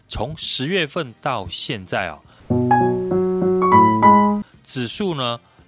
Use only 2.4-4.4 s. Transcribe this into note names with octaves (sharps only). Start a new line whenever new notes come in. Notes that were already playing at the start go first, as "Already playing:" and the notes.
B2
G#5
F#3
F#3
F#3
C#6
A2 B5
G#3 B5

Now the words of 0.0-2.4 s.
从十月份到现在啊，